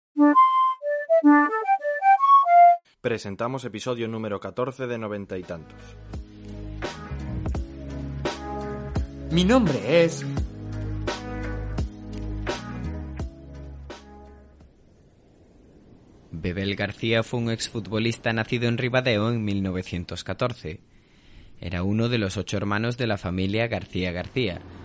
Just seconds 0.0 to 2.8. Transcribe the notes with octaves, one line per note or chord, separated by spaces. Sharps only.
D4
C6
D5
E5
D4
A4
G5
D5
G5
C#6
F5